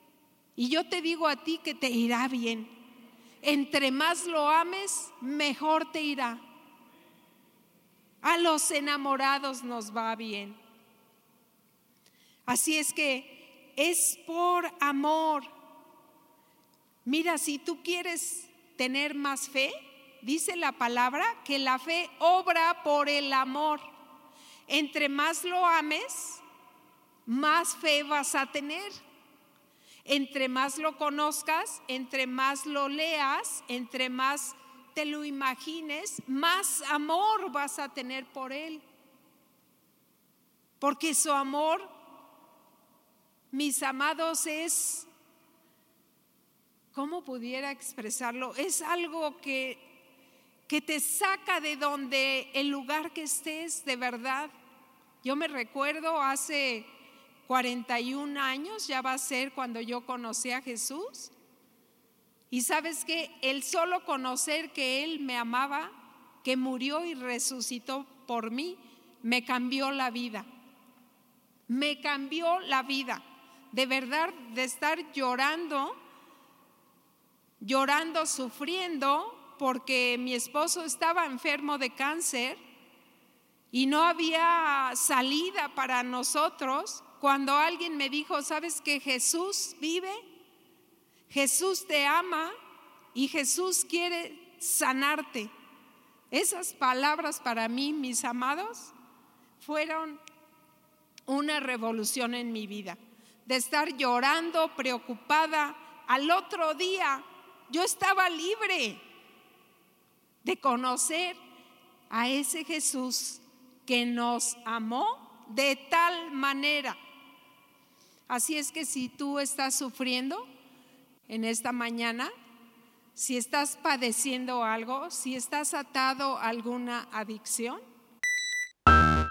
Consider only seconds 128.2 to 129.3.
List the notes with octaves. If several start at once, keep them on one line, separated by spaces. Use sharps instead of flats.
B6
D#2 E6 G6